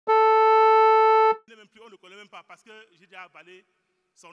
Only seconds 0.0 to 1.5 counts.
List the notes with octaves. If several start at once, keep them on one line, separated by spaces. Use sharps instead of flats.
A4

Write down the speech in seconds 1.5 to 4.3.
n'est même plus, on ne le connaît même pas parce que j'ai déjà avalé son